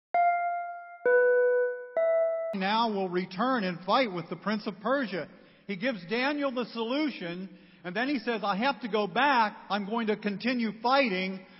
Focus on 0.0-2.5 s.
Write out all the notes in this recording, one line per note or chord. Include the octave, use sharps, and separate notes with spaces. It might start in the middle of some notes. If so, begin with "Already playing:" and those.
F5
B4
E5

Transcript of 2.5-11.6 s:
now will return and fight with the prince of Persia. He gives Daniel the solution, and then he says, I have to go back, I'm going to continue fighting